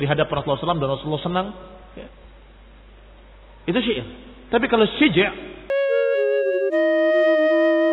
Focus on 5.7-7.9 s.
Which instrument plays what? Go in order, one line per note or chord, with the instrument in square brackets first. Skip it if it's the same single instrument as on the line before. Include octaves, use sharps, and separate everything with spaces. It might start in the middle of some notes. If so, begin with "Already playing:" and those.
Already playing: [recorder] C#5
[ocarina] A#4
G#4
G4
F#4
G4
[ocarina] E4 [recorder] D#5
[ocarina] F4
E4
D#4
E4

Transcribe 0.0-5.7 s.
di hadapan Rasulullah SAW dan Rasulullah senang. Ya. Itu syair. Tapi kalau sejak